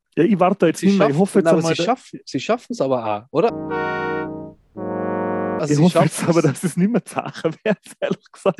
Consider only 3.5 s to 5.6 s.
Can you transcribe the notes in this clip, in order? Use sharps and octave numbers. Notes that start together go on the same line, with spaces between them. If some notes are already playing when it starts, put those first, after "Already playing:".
Already playing: F#2 D#3 G#3 D#4
F#4 A#4
G#2 F#3 A#3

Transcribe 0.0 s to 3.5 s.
ja, ich warte da jetzt Sie nicht mehr. Ich hoffe jetzt aber einmal, sie schaffen sie schaffen es aber auch, oder?